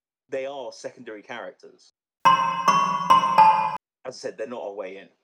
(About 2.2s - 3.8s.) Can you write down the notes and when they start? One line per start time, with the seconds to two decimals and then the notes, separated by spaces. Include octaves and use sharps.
2.25 A#5 C6
2.68 B5 C#6
3.10 A#5 C6
3.38 A5 B5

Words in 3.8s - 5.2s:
As I said, they're not our way in.